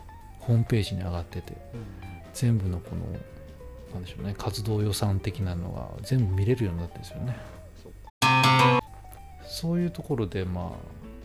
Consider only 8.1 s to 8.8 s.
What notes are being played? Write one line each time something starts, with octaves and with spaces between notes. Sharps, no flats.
C3
C3
B2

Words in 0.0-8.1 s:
ホームページに上がってて全部のこのなんでしょうね活動予算的なのが全部見れるようになってるんですよね